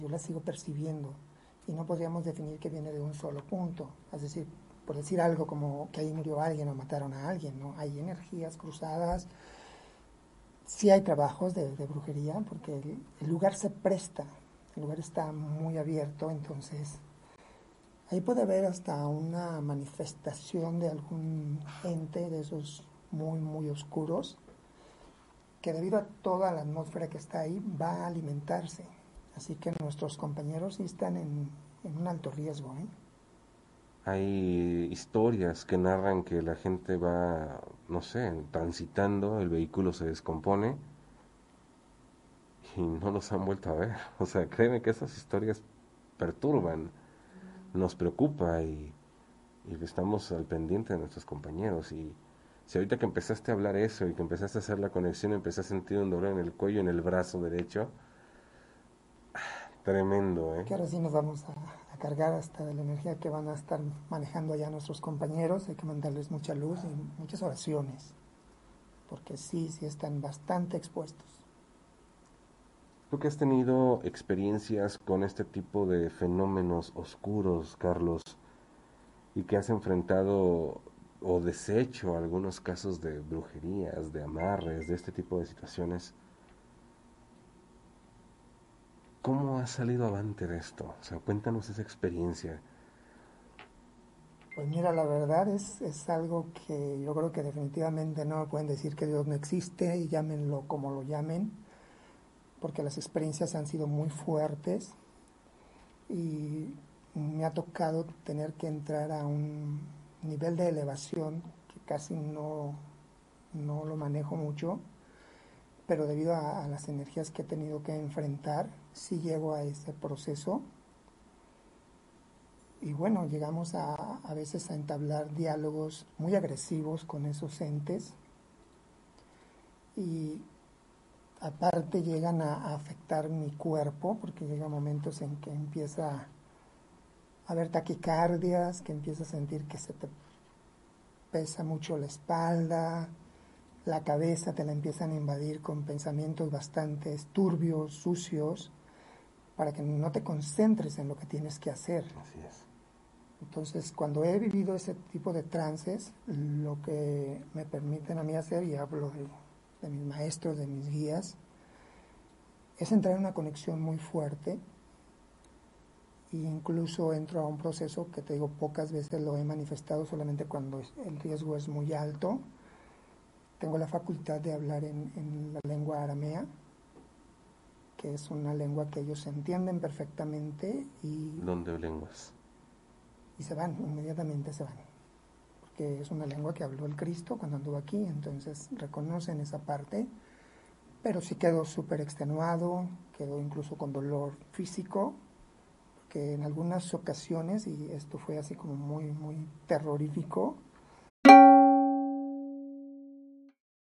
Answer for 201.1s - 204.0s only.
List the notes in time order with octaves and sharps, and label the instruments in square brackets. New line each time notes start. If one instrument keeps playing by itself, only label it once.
[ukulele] C#4 G5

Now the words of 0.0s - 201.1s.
Yo las sigo percibiendo y no podríamos definir que viene de un solo punto. Es decir, por decir algo como que ahí murió alguien o mataron a alguien, ¿no? Hay energías cruzadas, sí hay trabajos de, brujería, porque el, lugar se presta, el lugar está muy abierto, entonces ahí puede haber hasta una manifestación de algún ente de esos muy, muy oscuros, que debido a toda la atmósfera que está ahí va a alimentarse. Así que nuestros compañeros sí están en, en un alto riesgo. ¿eh? Hay historias que narran que la gente va, no sé, transitando, el vehículo se descompone y no los han vuelto a ver. O sea, créeme que esas historias perturban, nos preocupa y, estamos al pendiente de nuestros compañeros. Y si ahorita que empezaste a hablar eso y que empezaste a hacer la conexión, empecé a sentir un dolor en el cuello, en el brazo derecho, tremendo, ¿eh? Que ahora sí nos vamos a cargar hasta de la energía que van a estar manejando allá nuestros compañeros. Hay que mandarles mucha luz y muchas oraciones, porque sí, sí están bastante expuestos. Tú que has tenido experiencias con este tipo de fenómenos oscuros, Carlos, y que has enfrentado o deshecho algunos casos de brujerías, de amarres, de este tipo de situaciones, ¿Cómo has salido avante de esto? O sea, cuéntanos esa experiencia. Pues mira, la verdad es, es algo que yo creo que definitivamente no pueden decir que Dios no existe y llámenlo como lo llamen, porque las experiencias han sido muy fuertes y me ha tocado tener que entrar a un nivel de elevación que casi no, no lo manejo mucho, pero debido a, las energías que he tenido que enfrentar, sí llego a ese proceso. Y bueno, llegamos a, a veces a entablar diálogos muy agresivos con esos entes. Y aparte llegan a, afectar mi cuerpo, porque llega momentos en que empieza a haber taquicardias, que empieza a sentir que se te pesa mucho la espalda, la cabeza te la empiezan a invadir con pensamientos bastante turbios, sucios, para que no te concentres en lo que tienes que hacer. Así es. Entonces, cuando he vivido ese tipo de trances, lo que me permiten a mí hacer, y hablo de, de mis maestros, de mis guías, es entrar en una conexión muy fuerte e incluso entro a un proceso que te digo pocas veces lo he manifestado solamente cuando el riesgo es muy alto tengo la facultad de hablar en, la lengua aramea, que es una lengua que ellos entienden perfectamente y... ¿Dónde lenguas? Y se van, inmediatamente se van. Porque es una lengua que habló el Cristo cuando anduvo aquí, entonces reconocen esa parte, pero sí quedó súper extenuado, quedó incluso con dolor físico, porque en algunas ocasiones, y esto fue así como muy, muy terrorífico,